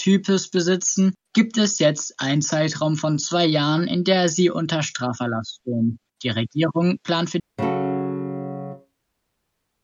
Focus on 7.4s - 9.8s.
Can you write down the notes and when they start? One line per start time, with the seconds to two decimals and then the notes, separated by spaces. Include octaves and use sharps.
7.58 C#3 F#3 C#4 F#4 A4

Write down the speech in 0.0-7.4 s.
Types besitzen, gibt es jetzt einen Zeitraum von zwei Jahren, in der sie unter Straferlass stehen. Die Regierung plant für